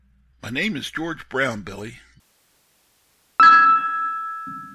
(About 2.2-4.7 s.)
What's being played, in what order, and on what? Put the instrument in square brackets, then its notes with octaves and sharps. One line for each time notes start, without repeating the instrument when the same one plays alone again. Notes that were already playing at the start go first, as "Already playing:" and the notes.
[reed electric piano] E6 G#6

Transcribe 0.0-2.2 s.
My name is George Brown, Billy.